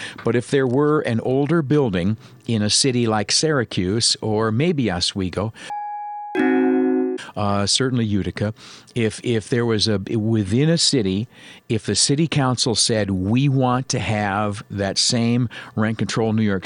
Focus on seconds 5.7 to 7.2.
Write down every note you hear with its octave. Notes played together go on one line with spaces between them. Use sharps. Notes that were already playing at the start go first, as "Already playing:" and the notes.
Already playing: G#5
C4 D#4 F#4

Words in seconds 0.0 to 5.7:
But if there were an older building in a city like Syracuse or maybe Oswego,